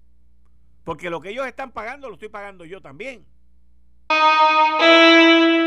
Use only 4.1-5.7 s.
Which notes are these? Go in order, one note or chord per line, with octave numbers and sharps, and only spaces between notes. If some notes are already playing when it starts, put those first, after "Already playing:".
Already playing: D#4
E4